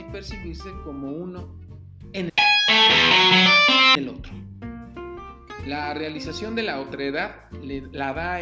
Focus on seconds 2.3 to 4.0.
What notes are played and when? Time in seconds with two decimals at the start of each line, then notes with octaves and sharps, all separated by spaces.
2.39 G#5
2.68 A3
2.90 E2
3.11 F#3
3.32 F#3
3.46 D5
3.68 C4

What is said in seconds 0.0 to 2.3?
percibirse como uno en